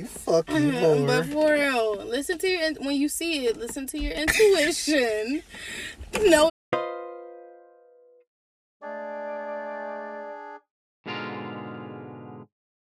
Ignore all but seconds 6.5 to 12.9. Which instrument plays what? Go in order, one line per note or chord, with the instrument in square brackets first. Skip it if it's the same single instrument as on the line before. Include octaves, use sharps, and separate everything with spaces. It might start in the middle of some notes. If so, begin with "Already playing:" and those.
[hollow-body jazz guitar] F4 B4 C5 D#5 F5
[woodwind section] G#3 A3 D5 [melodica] D4 G#4
[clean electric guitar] G#2 B2 D3 G#3 F4 A#4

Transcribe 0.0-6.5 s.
fucking uh, but for real, listen to your when you see it. Listen to your intuition. know